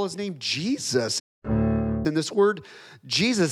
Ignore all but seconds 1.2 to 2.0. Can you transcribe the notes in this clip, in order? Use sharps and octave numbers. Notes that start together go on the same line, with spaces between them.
D2 A2